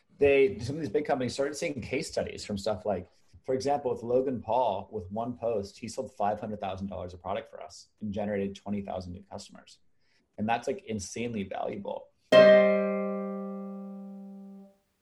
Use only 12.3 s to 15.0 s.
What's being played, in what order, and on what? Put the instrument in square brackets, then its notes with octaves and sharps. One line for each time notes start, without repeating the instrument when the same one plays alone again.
[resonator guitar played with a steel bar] G3 C5 D#5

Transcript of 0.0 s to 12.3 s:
they some of these big companies started seeing case studies from stuff like for example, with Logan Paul, with one post, he sold $500,000 of product for us and generated 20,000 new customers. And that's like insanely valuable.